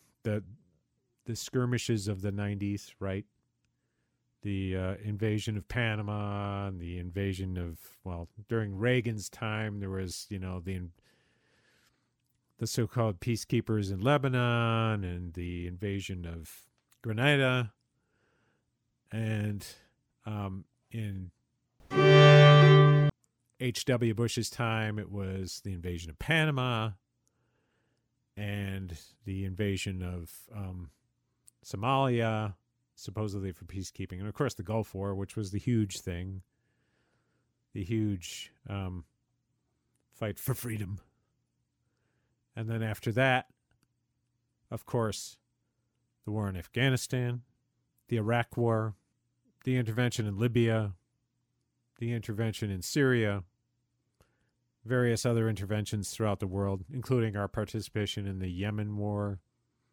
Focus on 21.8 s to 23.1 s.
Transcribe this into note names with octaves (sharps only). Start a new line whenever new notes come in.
D3 G4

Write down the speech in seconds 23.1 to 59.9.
H.W. Bush's time, it was the invasion of Panama and the invasion of um, Somalia, supposedly for peacekeeping, and of course the Gulf War, which was the huge thing, the huge um, fight for freedom. And then after that, of course, the war in Afghanistan, the Iraq War, the intervention in Libya, the intervention in Syria, various other interventions throughout the world, including our participation in the Yemen War,